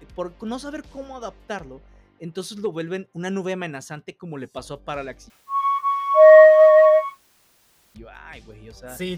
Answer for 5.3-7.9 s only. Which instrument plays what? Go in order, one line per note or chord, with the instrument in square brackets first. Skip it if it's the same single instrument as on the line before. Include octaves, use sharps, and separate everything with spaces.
[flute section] C#6
C#6
D#5
C#6
C#6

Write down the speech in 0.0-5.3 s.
Por no saber cómo adaptarlo, entonces lo vuelven una nube amenazante como le pasó a Parallax.